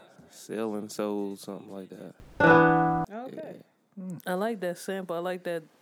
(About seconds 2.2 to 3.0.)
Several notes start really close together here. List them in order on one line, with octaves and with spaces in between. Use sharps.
D4 E3 E4 B3